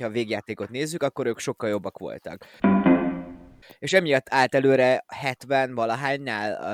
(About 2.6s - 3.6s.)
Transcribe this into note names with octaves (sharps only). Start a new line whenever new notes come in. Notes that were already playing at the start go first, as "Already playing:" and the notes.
G2
F2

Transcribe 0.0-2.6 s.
hogyha a végjátékot nézzük, akkor ők sokkal jobbak voltak.